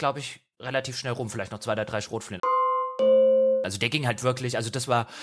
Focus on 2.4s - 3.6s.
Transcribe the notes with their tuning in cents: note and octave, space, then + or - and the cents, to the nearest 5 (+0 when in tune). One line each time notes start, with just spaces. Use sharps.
B4 +45 C6 +0 D#6 +0
A3 +0 C5 +15